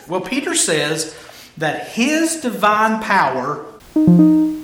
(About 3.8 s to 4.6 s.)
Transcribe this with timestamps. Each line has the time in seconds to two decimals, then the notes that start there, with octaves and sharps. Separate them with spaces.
3.96 D#4
4.07 F3
4.19 D#4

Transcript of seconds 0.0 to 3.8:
Well, Peter says that His divine power,